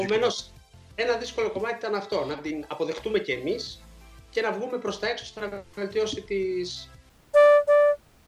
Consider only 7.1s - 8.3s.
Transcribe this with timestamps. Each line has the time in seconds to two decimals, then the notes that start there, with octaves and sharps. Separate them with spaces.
7.34 D5
7.68 D5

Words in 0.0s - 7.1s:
Επομένως, ένα δύσκολο κομμάτι ήταν αυτό, να την αποδεχτούμε και εμείς και να βγούμε προς τα έξω ώστε να βελτιώσει τις